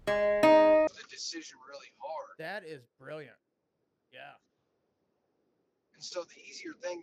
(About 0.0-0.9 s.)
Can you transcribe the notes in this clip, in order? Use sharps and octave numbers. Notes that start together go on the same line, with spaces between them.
G#3
D#4